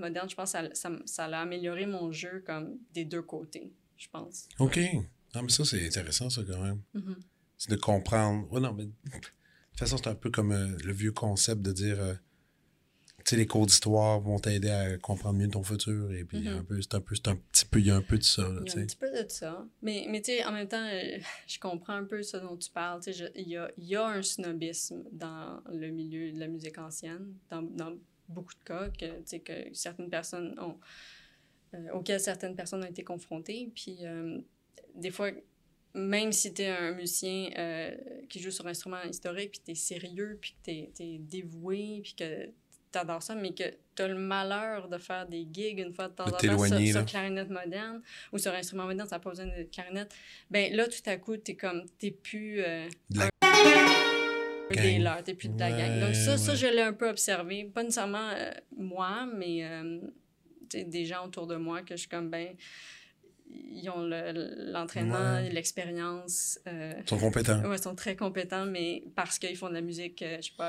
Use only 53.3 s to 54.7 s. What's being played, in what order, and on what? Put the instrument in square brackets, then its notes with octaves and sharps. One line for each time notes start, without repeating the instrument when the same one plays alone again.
[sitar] F#4
G#4
D4
F#4
A#4